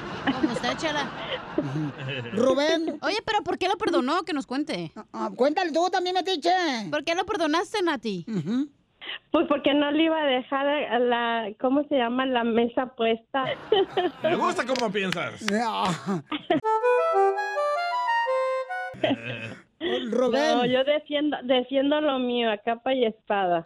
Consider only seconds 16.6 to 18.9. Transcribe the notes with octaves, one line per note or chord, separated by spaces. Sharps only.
A4
B4
E5
G4
G#5
D5
F5
B5
A#5
C5
F#5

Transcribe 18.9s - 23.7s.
Rubén. No, yo defiendo, defiendo lo mío a capa y espada.